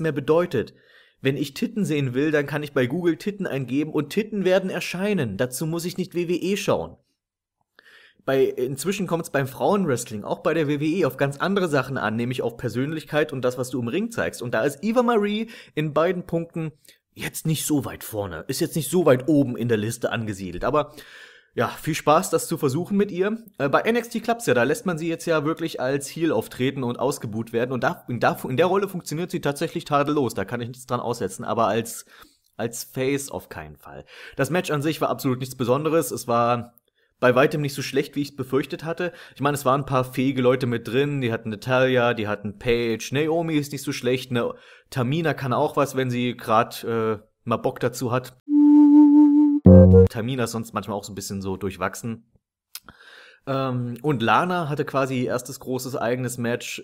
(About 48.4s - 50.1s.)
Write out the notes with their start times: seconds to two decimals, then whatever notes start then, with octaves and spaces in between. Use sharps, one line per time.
48.49 D4
49.66 F#2 C5
49.92 A#4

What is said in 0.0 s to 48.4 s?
mehr bedeutet. Wenn ich Titten sehen will, dann kann ich bei Google Titten eingeben und Titten werden erscheinen. Dazu muss ich nicht WWE schauen. Bei inzwischen kommt es beim Frauenwrestling auch bei der WWE auf ganz andere Sachen an, nämlich auf Persönlichkeit und das, was du im Ring zeigst. Und da ist Eva Marie in beiden Punkten jetzt nicht so weit vorne, ist jetzt nicht so weit oben in der Liste angesiedelt, aber ja, viel Spaß, das zu versuchen mit ihr. Äh, bei NXT klappt's ja, da lässt man sie jetzt ja wirklich als Heel auftreten und ausgebuht werden. Und da, in, da, in der Rolle funktioniert sie tatsächlich tadellos, da kann ich nichts dran aussetzen. Aber als, als Face auf keinen Fall. Das Match an sich war absolut nichts Besonderes. Es war bei weitem nicht so schlecht, wie ich es befürchtet hatte. Ich meine, es waren ein paar fähige Leute mit drin. Die hatten Natalia, die hatten Paige. Naomi ist nicht so schlecht. Ne, Tamina kann auch was, wenn sie gerade äh, mal Bock dazu hat.